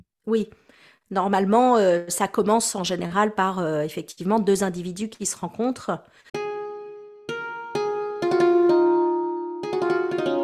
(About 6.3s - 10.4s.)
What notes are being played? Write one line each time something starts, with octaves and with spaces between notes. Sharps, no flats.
G#4
A#4
G#4
F4
F#4
F4
D#4
G#4
F#4
F4
F#4
F4
D#4
C#4